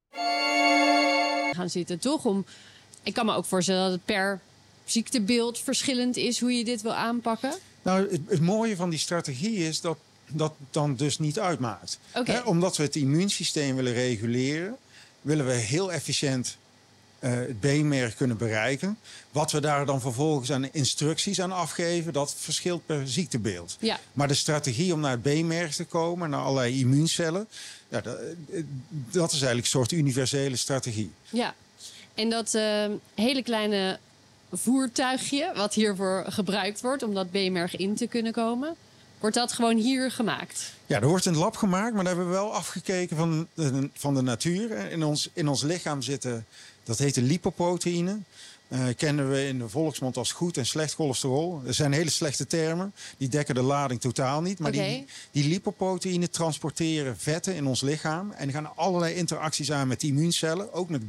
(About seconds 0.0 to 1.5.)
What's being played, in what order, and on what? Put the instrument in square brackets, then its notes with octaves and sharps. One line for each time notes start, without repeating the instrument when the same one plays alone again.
[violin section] D4 C#5 F5 A5 C#7